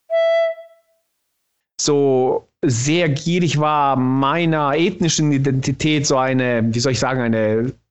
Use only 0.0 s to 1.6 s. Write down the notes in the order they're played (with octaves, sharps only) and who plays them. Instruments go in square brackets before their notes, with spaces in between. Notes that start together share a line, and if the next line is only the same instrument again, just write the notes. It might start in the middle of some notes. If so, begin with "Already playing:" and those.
[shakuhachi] E5